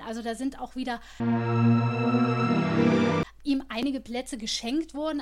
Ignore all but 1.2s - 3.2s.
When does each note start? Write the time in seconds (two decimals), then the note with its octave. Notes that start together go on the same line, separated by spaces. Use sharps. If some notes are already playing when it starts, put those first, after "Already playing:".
Already playing: A#2 A#3
1.33 E6
1.69 B2 A#3 E6
2.39 G2 E3 A#3
2.74 D6